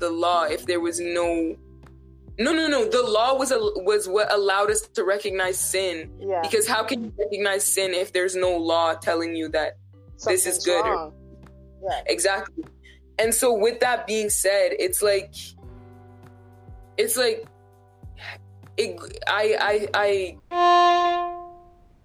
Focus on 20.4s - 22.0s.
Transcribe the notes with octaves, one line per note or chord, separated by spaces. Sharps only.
F4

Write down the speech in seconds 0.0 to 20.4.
the law if there was no no, no, no. The law was a, was what allowed us to recognize sin. Yeah. Because how can you recognize sin if there's no law telling you that Something's this is good? Or, yeah. Exactly. And so with that being said, it's like it's like it, I, I I